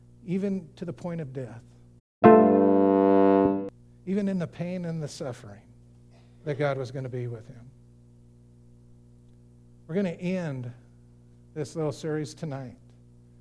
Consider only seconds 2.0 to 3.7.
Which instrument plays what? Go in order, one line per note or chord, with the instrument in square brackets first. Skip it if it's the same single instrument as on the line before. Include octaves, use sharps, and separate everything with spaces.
[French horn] G2 [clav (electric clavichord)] A3 F4 E5